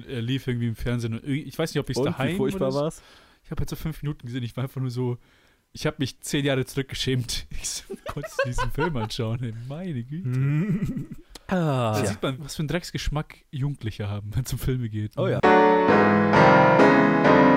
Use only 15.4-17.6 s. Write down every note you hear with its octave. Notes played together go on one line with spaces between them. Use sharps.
F#3 A3 D4 F#4
G#2 E3 G#3
F2 C3 D#3 G3 C4
C#3 E3 G#3 B3
F2 D3 G3 C4 D#4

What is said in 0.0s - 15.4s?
Er lief irgendwie im Fernsehen. Irgendwie- ich weiß nicht, ob ich es daheim wie furchtbar so. war's? Ich habe halt so fünf Minuten gesehen. Ich war einfach nur so. Ich habe mich zehn Jahre zurückgeschämt. Ich so, konntest du diesen Film anschauen? Ey, Meine Güte. Da Ah. sieht man, was für einen Drecksgeschmack Jugendliche haben, wenn es um Filme geht. Oh ja.